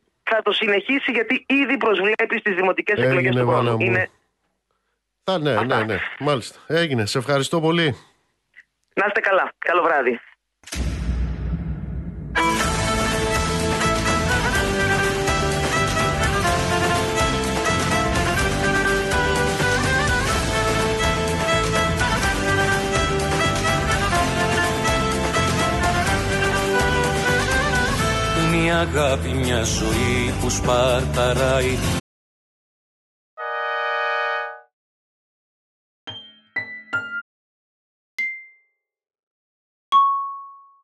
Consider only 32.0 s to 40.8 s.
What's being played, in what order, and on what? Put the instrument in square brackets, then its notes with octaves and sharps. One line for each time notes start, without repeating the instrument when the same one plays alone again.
[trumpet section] A#4 D5 D#5 F#5 G#5
[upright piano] G7
B6
F6
[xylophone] C7
C#6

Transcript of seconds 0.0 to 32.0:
θα το συνεχίσει γιατί ήδη προσβλέπεις στις δημοτικές Έγινε εκλογές του χρόνου. Είναι Α, ναι, ναι, ναι. Μάλιστα. Έγινε. Σε ευχαριστώ πολύ. Να είστε καλά. Καλό βράδυ. Είναι η αγάπη μια ζωή που σπαρταράει.